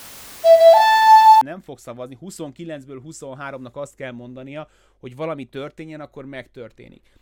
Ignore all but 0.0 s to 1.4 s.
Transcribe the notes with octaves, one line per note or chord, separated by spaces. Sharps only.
E5
E5
A5